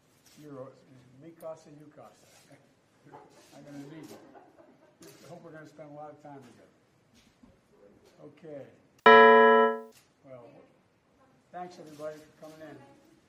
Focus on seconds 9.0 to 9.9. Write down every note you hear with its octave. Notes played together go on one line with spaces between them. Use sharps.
A#3 A4 C#5 B5 G#6 A#6